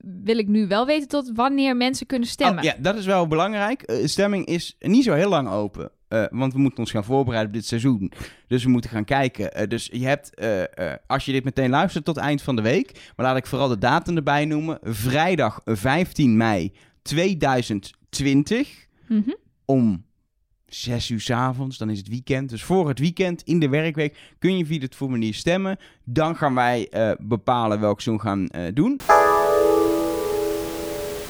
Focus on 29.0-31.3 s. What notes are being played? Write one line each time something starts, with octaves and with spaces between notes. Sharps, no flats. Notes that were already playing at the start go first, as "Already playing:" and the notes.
E4 G#4 A4 B4 D5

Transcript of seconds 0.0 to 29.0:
wil ik nu wel weten tot wanneer mensen kunnen stemmen. Oh, ja, dat is wel belangrijk. Eh, stemming is niet zo heel lang open. Eh, want we moeten ons gaan voorbereiden op dit seizoen. Dus we moeten gaan kijken. Eh, dus je hebt, eh, als je dit meteen luistert tot eind van de week. Maar laat ik vooral de datum erbij noemen. Vrijdag 15 mei 2020. Mhm. om 6 uur 's avonds. Dan is het weekend. Dus voor het weekend in de werkweek kun je via dit formulier stemmen. Dan gaan wij eh, bepalen welk seizoen gaan eh, doen.